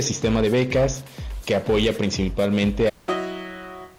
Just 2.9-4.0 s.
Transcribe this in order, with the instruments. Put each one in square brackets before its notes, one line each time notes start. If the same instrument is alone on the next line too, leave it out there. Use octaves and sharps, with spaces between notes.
[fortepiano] F#3 E4 F#4 D#5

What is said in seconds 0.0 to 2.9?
sistema de becas que apoya principalmente